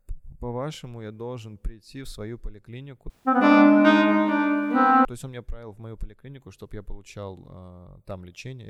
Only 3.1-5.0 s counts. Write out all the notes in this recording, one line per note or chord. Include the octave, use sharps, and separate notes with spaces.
C4
B3
G#3 D4
D#4
D4
B3 C4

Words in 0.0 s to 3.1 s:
по-вашему, я должен прийти в свою поликлинику.